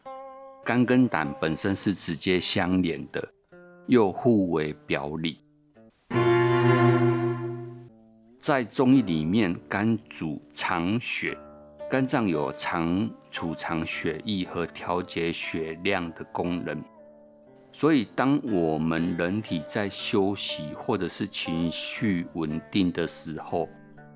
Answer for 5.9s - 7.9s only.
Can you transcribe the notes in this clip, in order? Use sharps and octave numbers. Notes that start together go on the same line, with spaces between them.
B2 F4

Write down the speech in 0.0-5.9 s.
肝跟胆本身是直接相连的，又互为表里。